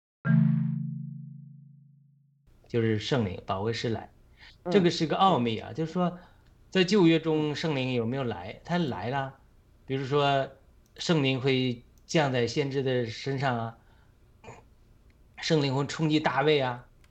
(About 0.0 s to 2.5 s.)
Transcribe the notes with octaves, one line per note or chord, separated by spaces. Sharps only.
C#3 E3 A3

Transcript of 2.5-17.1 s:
就是圣灵保卫师来。这个是个奥秘啊，就是说，在旧约中圣灵有没有来？他来了，比如说圣灵会降在先知的身上啊，圣灵会冲击大卫啊，